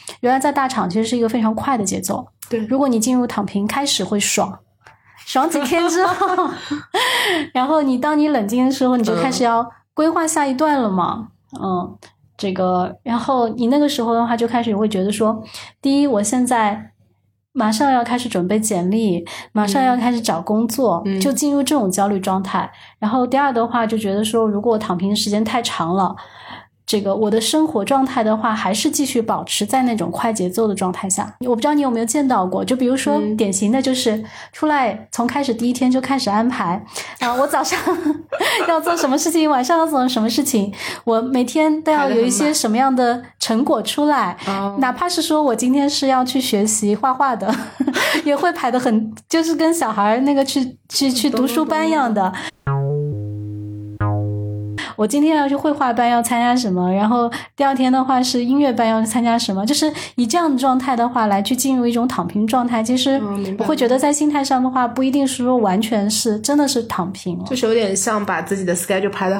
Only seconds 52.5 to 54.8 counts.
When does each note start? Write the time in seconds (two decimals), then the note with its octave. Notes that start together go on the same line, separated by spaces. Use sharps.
52.67 C#3
52.89 D3
53.12 G#2
54.01 G#2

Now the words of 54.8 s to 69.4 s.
我今天要去绘画班要参加什么，然后第二天的话是音乐班要参加什么，就是以这样的状态的话来去进入一种躺平状态。其实 我会觉得在心态上的话，不一定是说完全是真的是躺平，就是有点像把自己的 schedule 排的。